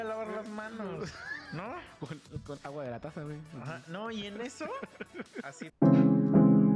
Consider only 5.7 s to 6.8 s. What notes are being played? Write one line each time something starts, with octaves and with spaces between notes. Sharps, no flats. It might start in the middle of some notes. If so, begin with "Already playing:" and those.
C#3 E3 G#3 C4
C#3 E3 G#3 C4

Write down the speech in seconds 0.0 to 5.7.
a lavar las manos? ¿No? Con, con agua de la taza, güey. Ajá, no, y en eso, así,